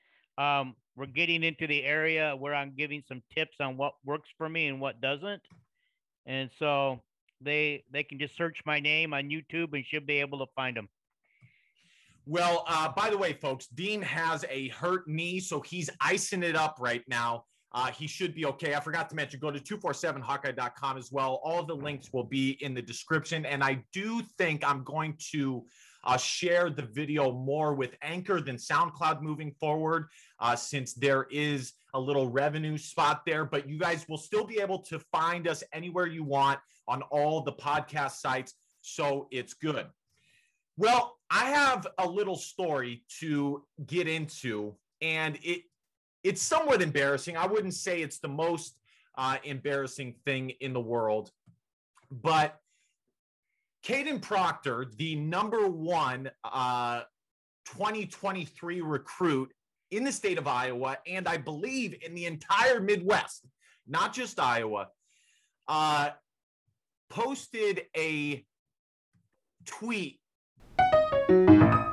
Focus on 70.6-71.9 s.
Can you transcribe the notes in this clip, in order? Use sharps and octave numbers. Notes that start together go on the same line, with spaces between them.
F#5
D#5
C#5
F#3
G#2
A1
D#6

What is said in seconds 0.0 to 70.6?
Um, we're getting into the area where I'm giving some tips on what works for me and what doesn't. And so they they can just search my name on YouTube and should be able to find them. Well, uh, by the way, folks, Dean has a hurt knee, so he's icing it up right now. Uh, he should be okay. I forgot to mention, go to 247hawkeye.com as well. All the links will be in the description. And I do think I'm going to uh, share the video more with Anchor than SoundCloud moving forward, uh, since there is a little revenue spot there. But you guys will still be able to find us anywhere you want on all the podcast sites. So it's good. Well, I have a little story to get into, and it it's somewhat embarrassing. I wouldn't say it's the most uh, embarrassing thing in the world, but Kadyn Proctor, the number one uh, 2023 recruit in the state of Iowa, and I believe in the entire Midwest, not just Iowa, uh, posted a tweet